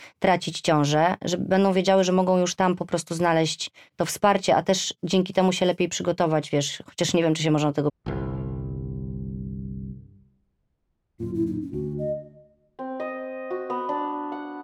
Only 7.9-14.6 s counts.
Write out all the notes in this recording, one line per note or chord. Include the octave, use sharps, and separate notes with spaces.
G1 C2
D1 F#2 A#2 F4
E4
D#4
C#4
D2 F#4
D#5
C4
D#5
F#4
B3
D4
F#5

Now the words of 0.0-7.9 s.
tracić ciążę, że będą wiedziały, że mogą już tam po prostu znaleźć to wsparcie, a też dzięki temu się lepiej przygotować, wiesz, chociaż nie wiem, czy się można do tego